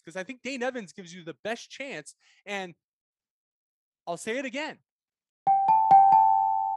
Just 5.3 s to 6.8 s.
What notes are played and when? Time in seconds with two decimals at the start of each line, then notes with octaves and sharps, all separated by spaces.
5.47 G5
5.68 A5
5.91 G5
6.12 A5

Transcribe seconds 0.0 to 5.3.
Because I think Dane Evans gives you the best chance. And I'll say it again.